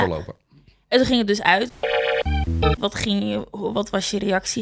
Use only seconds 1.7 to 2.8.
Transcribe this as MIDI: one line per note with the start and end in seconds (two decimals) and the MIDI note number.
1.83 2.21 70
1.83 2.21 72
1.83 2.21 74
1.83 2.21 78
1.83 2.21 80
2.26 2.43 38
2.26 2.43 79
2.47 2.62 40
2.63 2.74 38
2.63 2.74 51
2.63 2.74 69
2.63 2.74 79
2.63 2.74 87
2.63 2.74 88